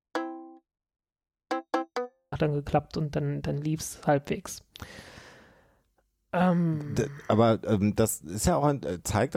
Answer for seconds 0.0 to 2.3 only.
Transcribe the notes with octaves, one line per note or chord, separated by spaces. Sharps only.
C4 E4
C4 E4
C4 E4
B3